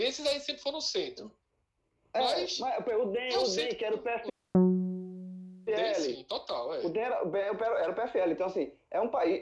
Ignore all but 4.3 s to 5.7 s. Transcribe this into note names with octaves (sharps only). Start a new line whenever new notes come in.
F#3